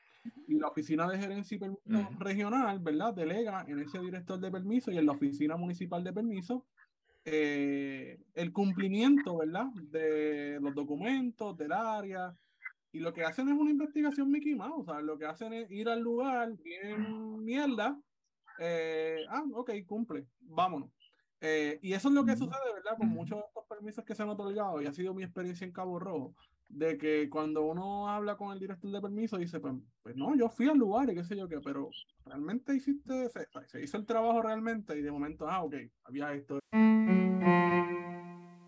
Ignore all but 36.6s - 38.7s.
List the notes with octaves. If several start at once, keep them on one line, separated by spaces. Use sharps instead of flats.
A3
F#3
F3